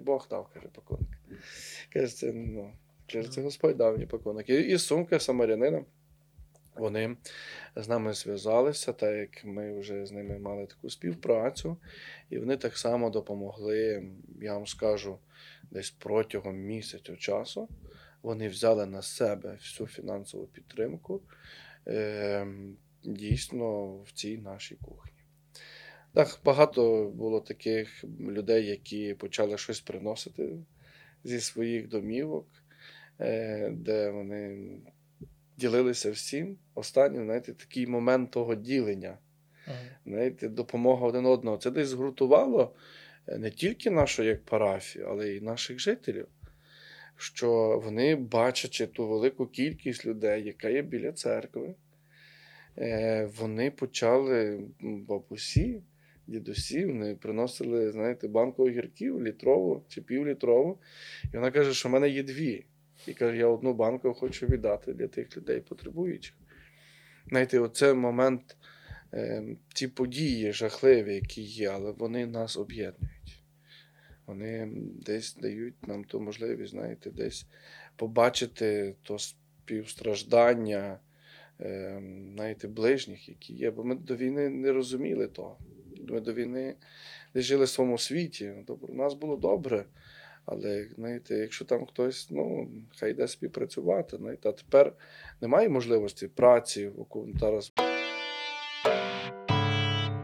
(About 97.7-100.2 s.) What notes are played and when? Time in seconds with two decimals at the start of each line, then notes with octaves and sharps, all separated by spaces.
97.78 B3 D4 E4 B4 C#5
98.85 B1 C3 G3 A4 B4 C#5 D#5 F5
99.49 C#2 G#2 D3 E4 B5